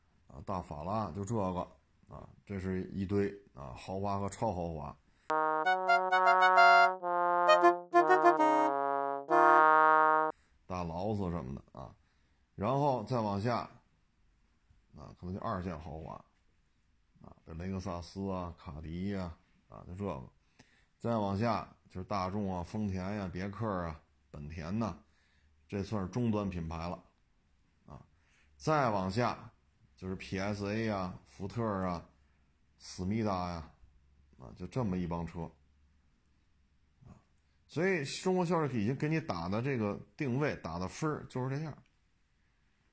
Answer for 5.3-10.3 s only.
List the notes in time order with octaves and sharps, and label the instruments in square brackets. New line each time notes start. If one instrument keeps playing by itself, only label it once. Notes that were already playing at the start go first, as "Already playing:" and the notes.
Already playing: [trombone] D#3
[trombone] F#3 [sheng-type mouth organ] F#5
[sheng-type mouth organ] F5
[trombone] F#3 [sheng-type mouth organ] F#5
[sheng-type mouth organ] F5
F#5
F5
[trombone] F3
[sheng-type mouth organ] D#5
F4
[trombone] D#3 [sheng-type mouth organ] F4
[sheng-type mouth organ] F#4
F4
[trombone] C#3 [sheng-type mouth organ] D#4
[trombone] D#3 [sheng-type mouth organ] F4